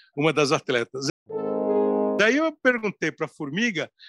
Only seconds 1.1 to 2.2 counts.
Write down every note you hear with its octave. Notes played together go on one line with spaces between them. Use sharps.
G#2 D#3 G#3 C4 A4
G#4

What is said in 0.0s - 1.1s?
uma das atletas.